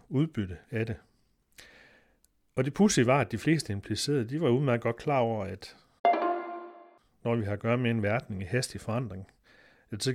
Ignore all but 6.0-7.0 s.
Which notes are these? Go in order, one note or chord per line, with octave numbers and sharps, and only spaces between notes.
F5
E4
F4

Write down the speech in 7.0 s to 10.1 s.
når vi har at gøre med en verden i hastig forandring, så